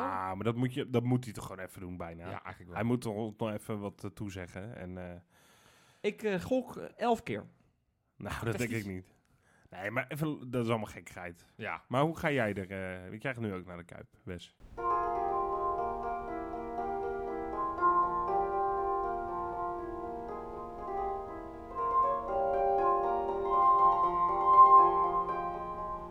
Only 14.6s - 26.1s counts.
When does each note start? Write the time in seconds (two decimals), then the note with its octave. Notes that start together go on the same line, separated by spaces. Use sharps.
14.77 F4 A#4
14.90 G#4
15.03 A#3 G#4
15.15 G4
15.28 G#3
15.53 G#3
15.78 A#3
16.03 A#3
16.28 E4
16.53 A#3
16.78 A#3 G4
17.03 A#3
17.27 E4
17.53 G#3
17.78 F3 F4
18.03 F3
18.28 G3 G4
18.53 G3
18.78 F4
19.03 A#3
19.28 F3
19.52 F3
19.78 E4
20.03 A#3
20.28 G#3 G#4
20.53 G#3
20.78 G#3 G#4
20.87 G4
20.97 G#4
21.03 G#3
21.28 E4
21.53 A#3
21.70 C5
21.78 E4 A#4
21.91 C5
22.03 A#3 C#5
22.28 G3 F5
22.53 G3 G5
22.78 F4 G#5
23.03 A#3 A#5
23.28 G3 A#5
23.45 C6
23.53 G3
23.62 C6
23.78 F3 C6
23.92 A#5
24.03 F3 C6
24.28 G3 C#6
24.41 C6
24.53 G3 C6
24.66 C6
24.78 F3 G#5
25.04 F3
25.28 G#3 G5
25.54 G#3
25.78 G#3